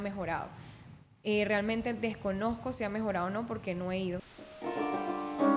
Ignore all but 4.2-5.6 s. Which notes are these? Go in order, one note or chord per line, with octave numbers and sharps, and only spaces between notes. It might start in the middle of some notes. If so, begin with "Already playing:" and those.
D#5
F4 A4 A#4
D3 A4 D6
G3 G4
F4
G3 G#3 C#4 D#4